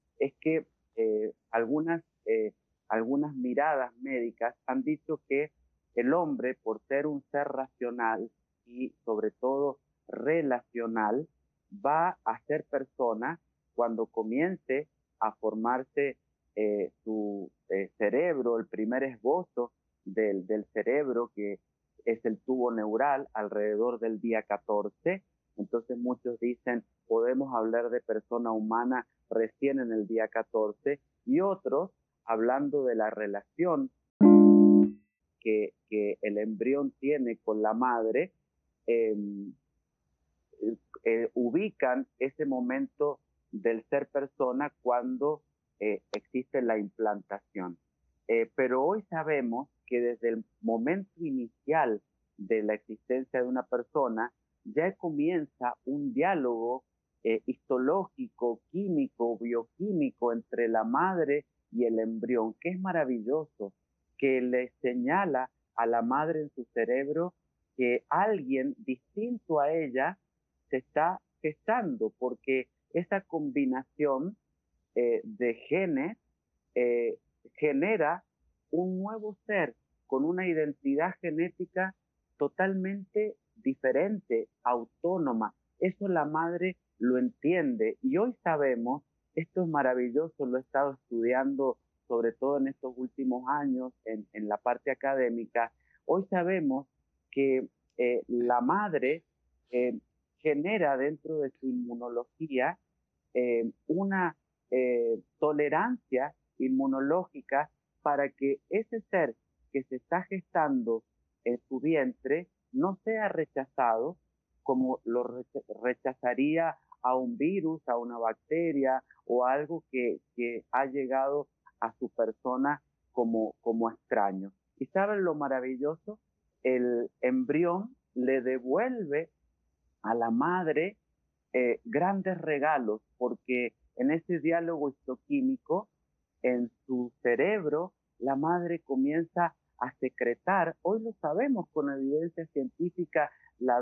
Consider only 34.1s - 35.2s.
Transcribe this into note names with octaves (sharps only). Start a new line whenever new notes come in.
G#3 D4 F4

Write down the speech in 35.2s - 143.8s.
que, el embrión tiene con la madre, em, eh, ubican ese momento del ser persona cuando eh, existe la implantación. Eh, pero hoy sabemos que desde el momento inicial de la existencia de una persona ya comienza un diálogo eh, histológico, químico, bioquímico entre la madre y el embrión, que es maravilloso, que le señala a la madre en su cerebro que alguien distinto a ella se está gestando, porque esa combinación eh, de genes eh, genera un nuevo ser con una identidad genética totalmente diferente, autónoma. Eso la madre lo entiende y hoy sabemos, esto es maravilloso, lo he estado estudiando sobre todo en estos últimos años en, la parte académica, hoy sabemos que eh, la madre genera dentro de su inmunología eh, una tolerancia inmunológica para que ese ser que se está gestando en su vientre no sea rechazado como lo rechazaría a un virus, a una bacteria o algo que, que ha llegado a su persona como, como extraño. ¿Y saben lo maravilloso? El embrión le devuelve a la madre eh, grandes regalos porque en ese diálogo histoquímico, en su cerebro, la madre comienza a secretar, hoy lo sabemos con evidencia científica, la